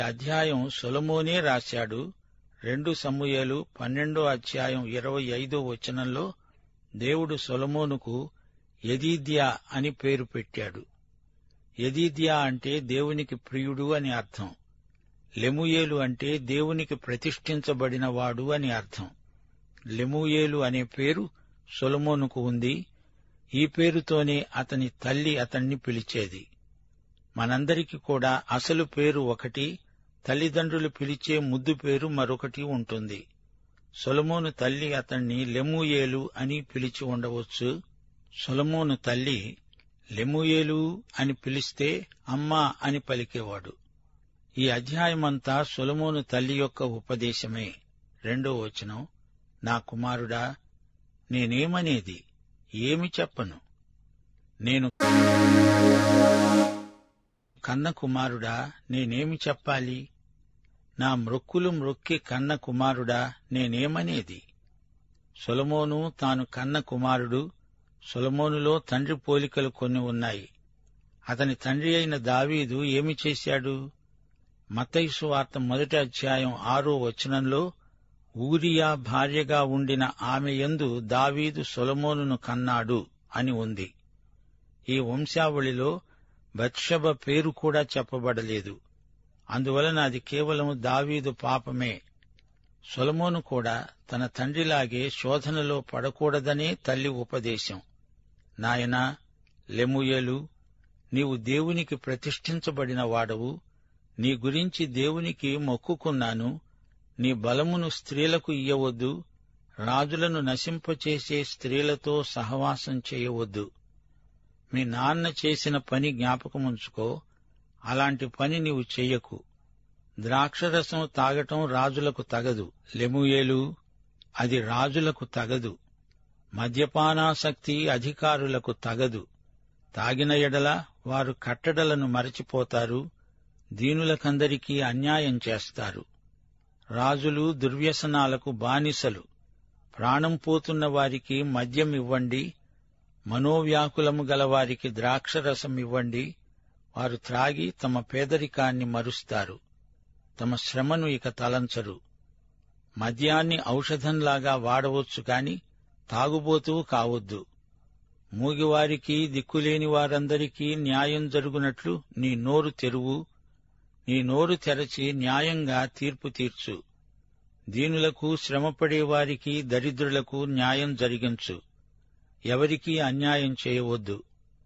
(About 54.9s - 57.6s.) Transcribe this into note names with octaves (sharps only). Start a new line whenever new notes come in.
G#2 C#4 D#4